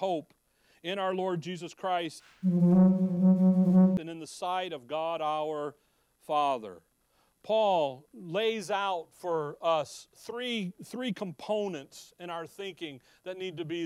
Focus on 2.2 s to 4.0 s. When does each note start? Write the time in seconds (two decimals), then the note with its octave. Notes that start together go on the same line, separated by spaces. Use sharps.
2.43 F#3
2.48 F3
2.60 F3
2.72 F#3
2.95 F#3
3.07 F3
3.18 F#3
3.37 F#3
3.53 F#3
3.64 F3
3.71 F#3